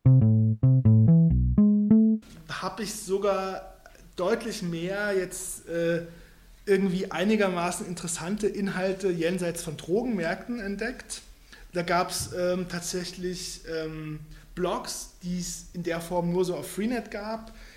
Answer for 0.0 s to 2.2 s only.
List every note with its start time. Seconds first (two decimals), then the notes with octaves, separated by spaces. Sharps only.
0.06 C3
0.21 A2
0.63 C3
0.85 A2
1.08 E3
1.30 B1
1.58 G#3
1.91 A3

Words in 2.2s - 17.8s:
habe ich sogar deutlich mehr jetzt äh, irgendwie einigermaßen interessante Inhalte jenseits von Drogenmärkten entdeckt. Da gab es ähm, tatsächlich ähm, Blogs, die es in der Form nur so auf Freenet gab.